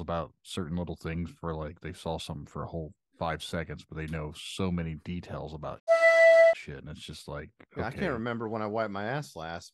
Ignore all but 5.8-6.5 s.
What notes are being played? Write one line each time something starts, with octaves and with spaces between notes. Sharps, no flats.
E5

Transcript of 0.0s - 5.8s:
about certain little things for like they saw something for a whole five seconds, but they know so many details about